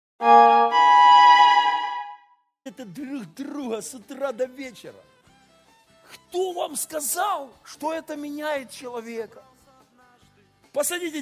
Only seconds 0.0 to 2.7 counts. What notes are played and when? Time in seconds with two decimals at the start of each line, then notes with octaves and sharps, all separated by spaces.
0.22 A#3 G#5
0.72 G#5 B5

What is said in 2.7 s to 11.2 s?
это друг друга с утра до вечера. Кто вам сказал, что это меняет человека? Посадите